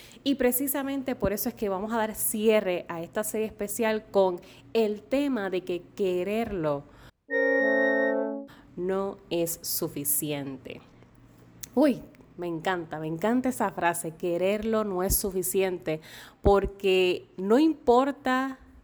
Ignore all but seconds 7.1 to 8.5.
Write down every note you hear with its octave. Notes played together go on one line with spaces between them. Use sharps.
C#4 A#4 C5 A#6
A3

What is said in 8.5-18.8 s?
no es suficiente. Uy, me encanta, me encanta esa frase, quererlo no es suficiente, porque no importa